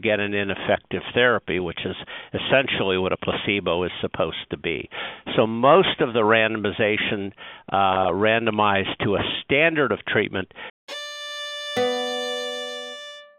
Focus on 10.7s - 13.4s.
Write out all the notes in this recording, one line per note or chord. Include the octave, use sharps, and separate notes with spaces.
D5
B3